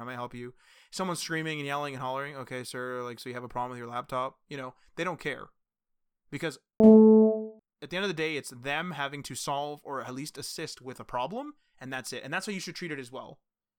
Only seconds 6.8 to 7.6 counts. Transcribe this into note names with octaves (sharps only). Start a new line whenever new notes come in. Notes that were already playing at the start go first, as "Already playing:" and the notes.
Already playing: A3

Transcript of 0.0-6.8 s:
How may I help you? Someone's screaming and yelling and hollering. Okay, sir. Like, so you have a problem with your laptop? You know, they don't care because